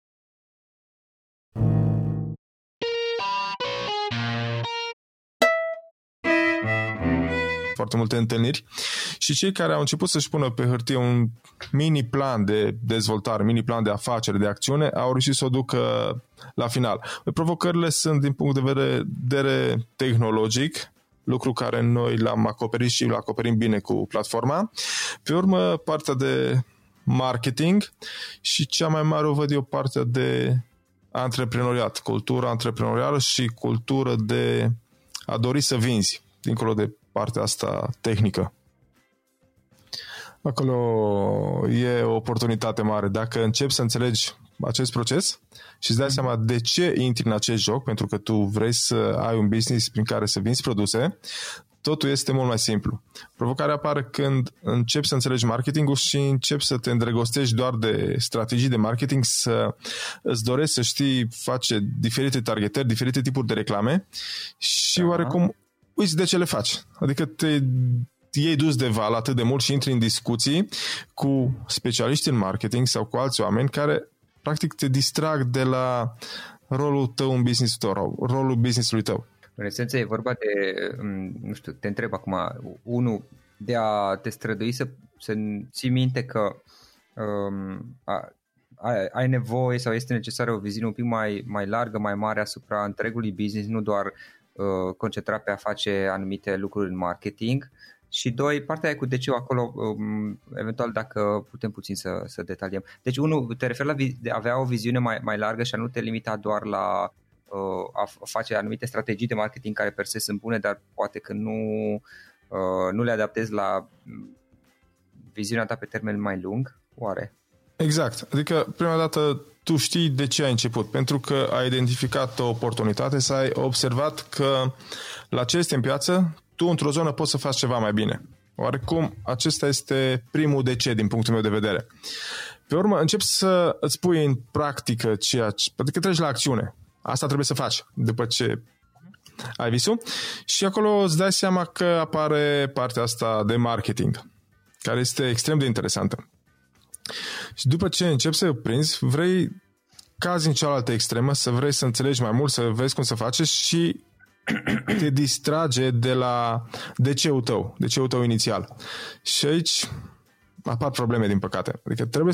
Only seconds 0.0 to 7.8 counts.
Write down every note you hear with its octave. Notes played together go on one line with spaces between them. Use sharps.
A1 D#3
A#4
G5 B5
B4 C#5
G#4
A#2
A#4
E5
E4 D#5
A2 E5
E2 C3
B4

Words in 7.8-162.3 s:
foarte multe întâlniri și cei care au început să-și pună pe hârtie un mini plan de dezvoltare, mini plan de afacere, de acțiune, au reușit să o ducă la final. Provocările sunt din punct de vedere tehnologic, lucru care noi l-am acoperit și l acoperim bine cu platforma. Pe urmă, partea de marketing și cea mai mare o văd eu partea de antreprenoriat, cultură antreprenorială și cultură de a dori să vinzi, dincolo de partea asta tehnică. Acolo e o oportunitate mare. Dacă începi să înțelegi acest proces și îți dai seama de ce intri în acest joc, pentru că tu vrei să ai un business prin care să vinzi produse, totul este mult mai simplu. Provocarea apare când începi să înțelegi marketingul și începi să te îndrăgostești doar de strategii de marketing, să îți dorești să știi face diferite targetări, diferite tipuri de reclame și da. oarecum uiți de ce le faci. Adică te iei dus de val atât de mult și intri în discuții cu specialiști în marketing sau cu alți oameni care practic te distrag de la rolul tău în business tău, rolul business-ului tău. În esență e vorba de, mm, nu știu, te întreb acum, unul, de a te strădui să, să ții minte că um, a, ai, ai nevoie sau este necesară o viziune un pic mai, mai largă, mai mare asupra întregului business, nu doar uh, concentrat pe a face anumite lucruri în marketing. Și doi, partea e cu deci acolo, um, eventual dacă putem puțin să, să detaliem. Deci unul, te referi la vi- de a avea o viziune mai, mai largă și a nu te limita doar la Uh, a face anumite strategii de marketing care per se sunt bune, dar poate că nu, uh, nu le adaptezi la mm, viziunea ta pe termen mai lung, oare? Exact. Adică, prima dată, tu știi de ce ai început. Pentru că ai identificat o oportunitate, să ai observat că la ce este în piață, tu într-o zonă poți să faci ceva mai bine. Oarecum, acesta este primul de ce din punctul meu de vedere. Pe urmă, începi să îți pui în practică ceea ce... Adică treci la acțiune. Asta trebuie să faci după ce ai visul și acolo îți dai seama că apare partea asta de marketing, care este extrem de interesantă. Și după ce începi să prinzi, vrei cazi în cealaltă extremă, să vrei să înțelegi mai mult, să vezi cum să faci și te distrage de la de ce tău, de ce tău inițial. Și aici apar probleme, din păcate. Adică trebuie